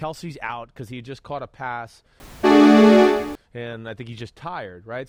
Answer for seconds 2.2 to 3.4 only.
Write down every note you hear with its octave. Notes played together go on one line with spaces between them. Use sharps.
A3 D4 F#4 G#4 D5